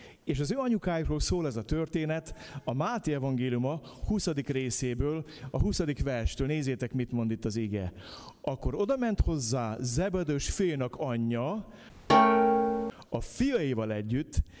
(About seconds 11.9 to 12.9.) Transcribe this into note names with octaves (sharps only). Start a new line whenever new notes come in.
A3 C#4 A#4 G5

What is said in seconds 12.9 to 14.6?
a fiaival együtt,